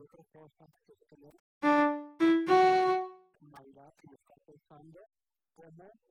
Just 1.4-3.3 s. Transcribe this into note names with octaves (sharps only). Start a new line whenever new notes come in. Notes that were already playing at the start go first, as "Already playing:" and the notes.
D4
E4
F#4